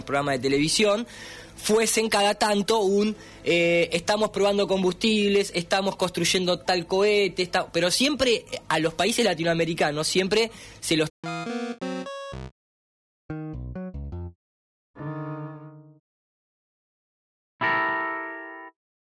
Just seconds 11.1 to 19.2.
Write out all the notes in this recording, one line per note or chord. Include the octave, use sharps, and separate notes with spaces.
E3 F5 D#6
A#3 B3
F#3 C4
C#5
C2
D#3
B1
F#3
C#2
F2
D3 D#3
E4 G4 A4 A#4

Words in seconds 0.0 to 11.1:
los programas de televisión, fuesen cada tanto un eh, estamos probando combustibles, estamos construyendo tal cohete, está- pero siempre a los países latinoamericanos siempre se los